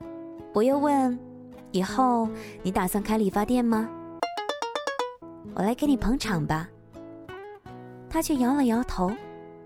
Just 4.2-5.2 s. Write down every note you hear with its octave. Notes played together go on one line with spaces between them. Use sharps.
F5
G#4
D5
A#4
D5
C#5
B4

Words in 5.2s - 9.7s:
我来给你捧场吧。”他却摇了摇头